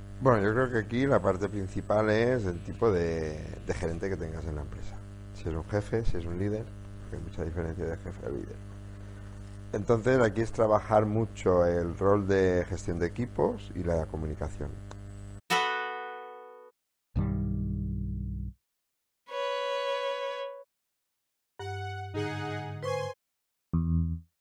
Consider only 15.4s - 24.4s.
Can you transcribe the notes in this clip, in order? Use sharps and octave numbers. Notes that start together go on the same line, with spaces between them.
B3 F#4 A4 B4 F#5
B1 G2 D#3 G3
B4 C#5
G2 F#5
G#2 D3 D#4 G#4 F#5
B4 C5 G#5 C6 C#6
E2